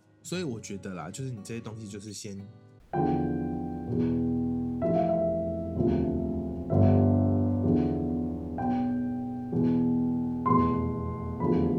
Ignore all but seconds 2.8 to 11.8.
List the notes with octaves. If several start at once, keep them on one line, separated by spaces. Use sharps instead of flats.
E2 D3 F3 G5
E2 B2
F1 F2 E3 E5
F5
E5
E1 D2 C3 F3
G1 G2 D3 F3 E5
E2 D3 F3
B1 B2 G5
E1 E2 B2
F1 E2 B2 C6
F1 E2 D3 F3 B5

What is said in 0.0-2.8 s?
所以我觉得啦，就是你这些东西就是先